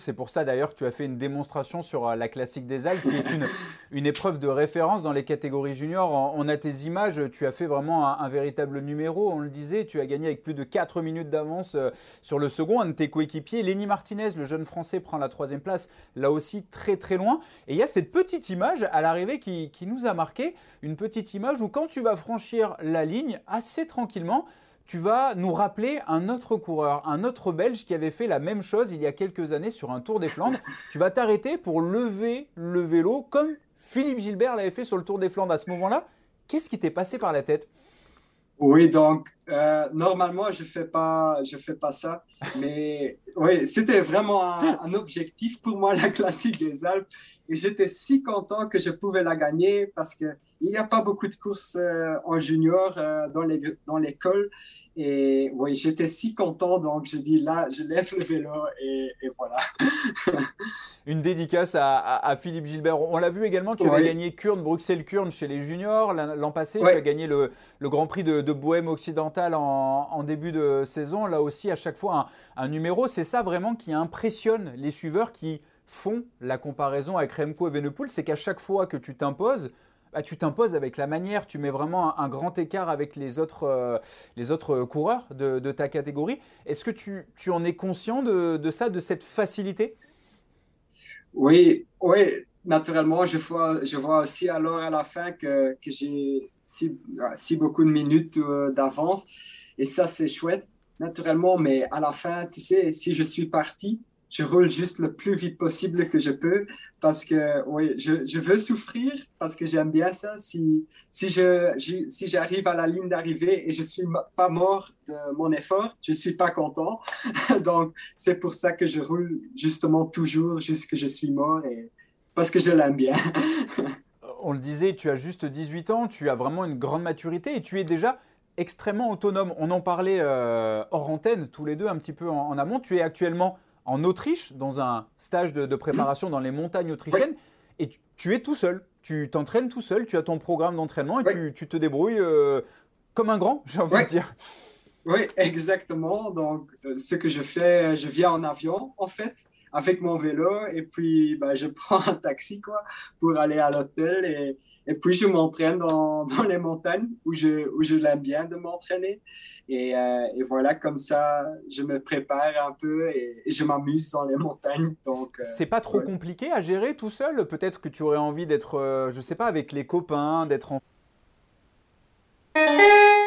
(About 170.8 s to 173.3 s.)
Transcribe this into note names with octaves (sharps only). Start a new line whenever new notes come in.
D#4
D4
G#4